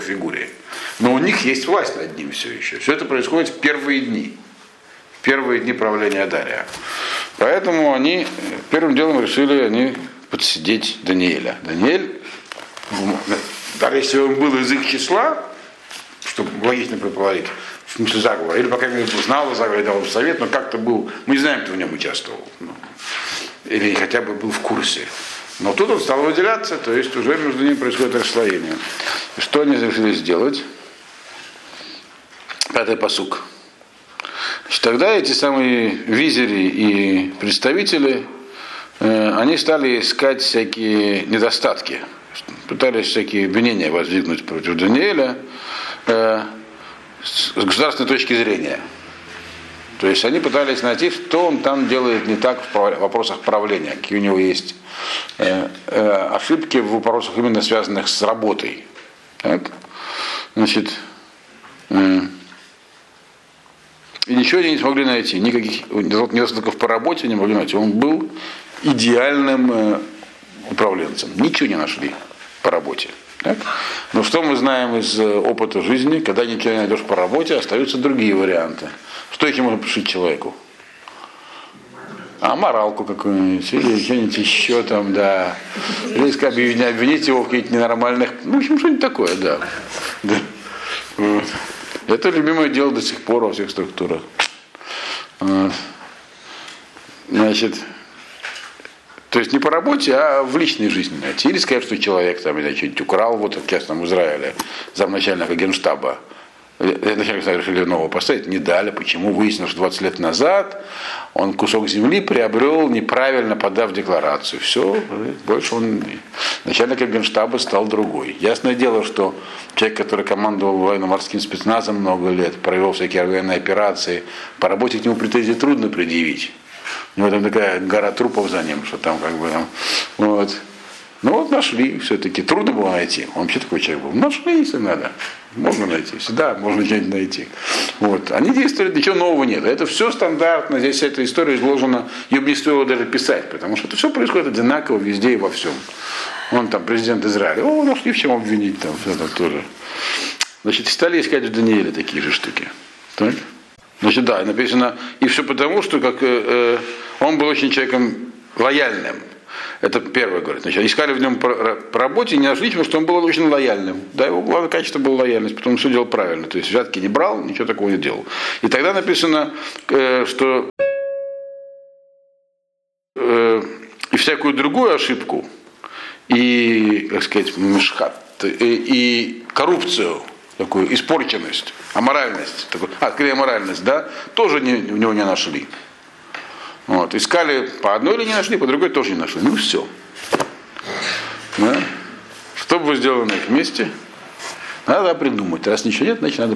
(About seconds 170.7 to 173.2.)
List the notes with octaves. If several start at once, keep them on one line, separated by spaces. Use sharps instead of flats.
C#5 E7